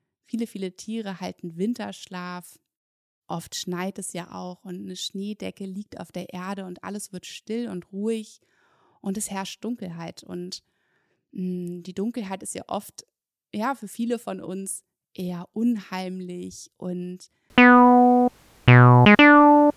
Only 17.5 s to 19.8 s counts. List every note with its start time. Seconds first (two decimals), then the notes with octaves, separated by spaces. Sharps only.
17.58 B3
18.68 B2
19.06 G#3
19.19 D4